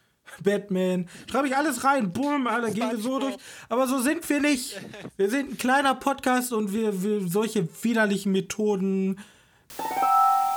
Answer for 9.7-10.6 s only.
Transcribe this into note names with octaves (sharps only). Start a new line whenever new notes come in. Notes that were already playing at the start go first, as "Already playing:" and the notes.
A5
A#5
F#5
G5
E6